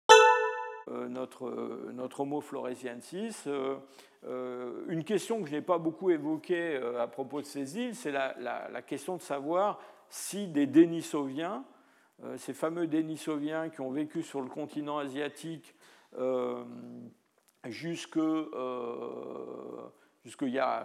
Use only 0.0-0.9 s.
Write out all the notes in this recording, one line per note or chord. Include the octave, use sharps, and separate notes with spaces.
A4 B4 A5